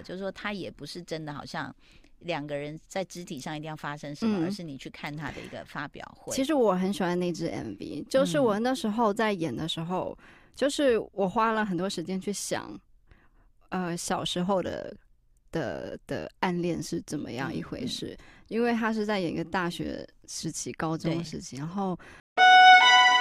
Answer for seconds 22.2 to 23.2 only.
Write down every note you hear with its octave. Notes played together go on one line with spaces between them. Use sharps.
F#5
B5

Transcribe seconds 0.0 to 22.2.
就是说他也不是真的好像两个人在肢体上一定要发生什么，嗯、而是你去看他的一个发表会。其实我很喜欢那支 MV，就是我那时候在演的时候，嗯、就是我花了很多时间去想，呃，小时候的。的的暗恋是怎么样一回事？嗯、因为他是在演一个大学时期、高中时期，然后